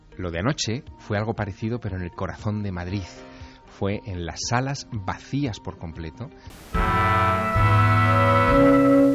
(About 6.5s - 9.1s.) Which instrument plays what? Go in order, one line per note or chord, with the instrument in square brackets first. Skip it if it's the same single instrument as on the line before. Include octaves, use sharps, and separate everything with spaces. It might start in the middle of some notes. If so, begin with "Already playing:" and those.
[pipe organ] F#2 A2 [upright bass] A3 [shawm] E5
[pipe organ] E2 B3 [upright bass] G#2
[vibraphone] C#5
[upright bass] C3 [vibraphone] C#4 B4 C#5